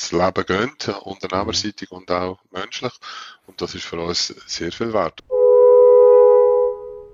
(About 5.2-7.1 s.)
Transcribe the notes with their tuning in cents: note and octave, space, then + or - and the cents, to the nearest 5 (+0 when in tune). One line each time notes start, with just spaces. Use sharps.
G#4 +0 B4 +0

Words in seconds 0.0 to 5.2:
Leben gehen, unternehmerseitig und auch menschlich. Und das ist für uns sehr viel wert.